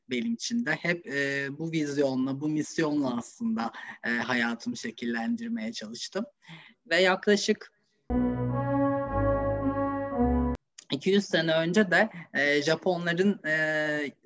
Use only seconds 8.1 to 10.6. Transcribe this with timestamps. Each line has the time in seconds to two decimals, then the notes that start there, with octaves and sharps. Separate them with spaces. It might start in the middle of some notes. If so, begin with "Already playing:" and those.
Already playing: B1 B2 B3
8.52 C#4
9.07 G#1 G#2 C#4
9.61 C#4
10.15 C#2 C#3 B3